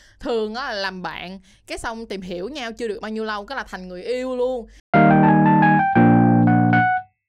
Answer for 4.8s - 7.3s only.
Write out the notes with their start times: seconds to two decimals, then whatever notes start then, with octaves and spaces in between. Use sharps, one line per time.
4.94 D#3 G3 A#3 D#4 F5
5.11 G5
5.23 A5
5.28 G#5
5.46 A5
5.62 G#5
5.79 G5
5.96 A#2 F3 A#3 D4 G5
6.47 F#5
6.73 F#5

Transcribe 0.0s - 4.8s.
Thường á là làm bạn cái xong tìm hiểu nhau chưa được bao nhiêu lâu cái là thành người yêu luôn.